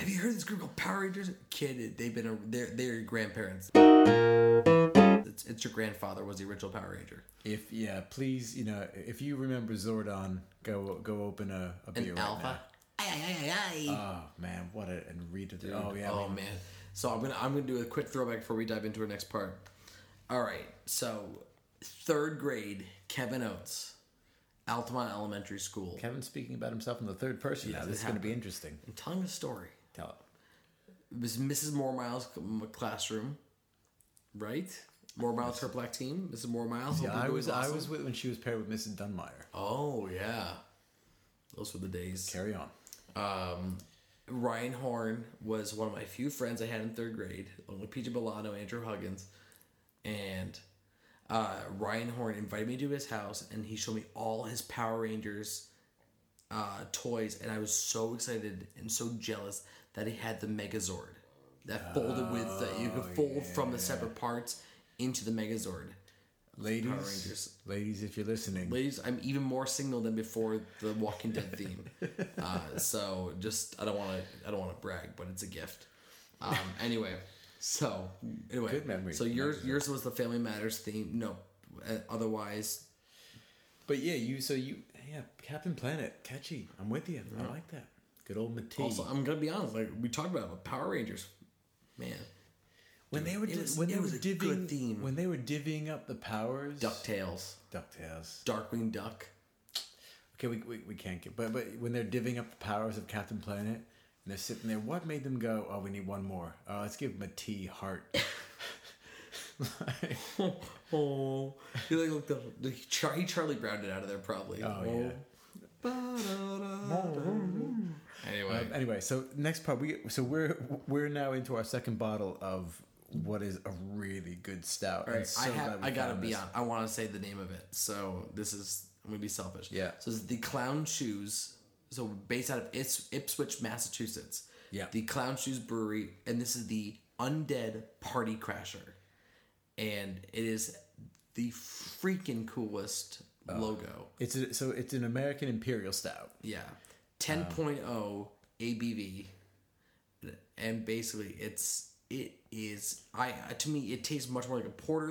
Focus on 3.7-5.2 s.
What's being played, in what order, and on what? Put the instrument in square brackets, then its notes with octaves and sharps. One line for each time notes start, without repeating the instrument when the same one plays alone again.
[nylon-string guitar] D#4 F#4 A#4 D#5 E5
A#2 A#3
E3
G3 C#4 F4 A4 D5 D#5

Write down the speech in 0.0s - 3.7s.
Have you heard this group called Power Rangers? Kid, they've been a, they're they're your grandparents.